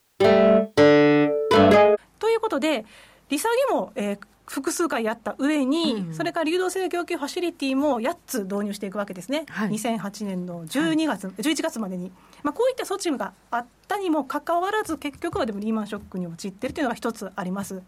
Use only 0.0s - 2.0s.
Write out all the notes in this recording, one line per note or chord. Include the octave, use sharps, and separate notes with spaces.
G3 A3
D3
G2 A3 B4
G#4 D#5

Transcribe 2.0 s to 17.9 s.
ということで、利下げも、えー複数回やった上に、うん。それから流動性供給ファシリティも8つ導入していくわけですね、はい。2008年の12月、11月までに、まあ、こういった措置があったにもかかわらず、結局はでもリーマンショックに陥っているというのが一つあります。